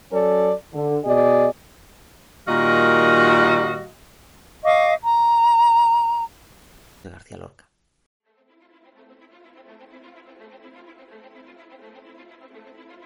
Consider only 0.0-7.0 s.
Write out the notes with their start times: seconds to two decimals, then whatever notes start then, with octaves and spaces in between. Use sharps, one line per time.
0.12 F#3 C#4 A4 D5
0.74 D3
1.05 B2 G#4 D5 D#5
2.48 A#2 D#3 G3 F#4 D#5 F5
4.64 D#5 F5 C#6 D6
5.04 A#5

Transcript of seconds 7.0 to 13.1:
de García Lorca.